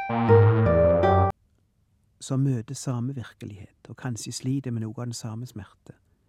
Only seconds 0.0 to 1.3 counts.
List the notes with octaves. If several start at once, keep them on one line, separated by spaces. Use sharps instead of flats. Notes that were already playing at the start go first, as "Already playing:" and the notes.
Already playing: G5
A#2
G#2 A#4
A2
E2 D5
F2
F#2 G4